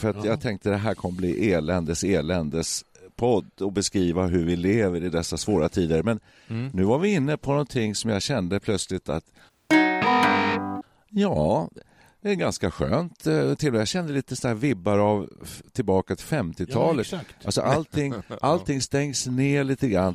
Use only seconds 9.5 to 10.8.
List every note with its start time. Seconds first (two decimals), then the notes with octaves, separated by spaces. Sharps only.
9.71 F#3 D#4
10.02 G#3 B3 A#4 D#6
10.23 G2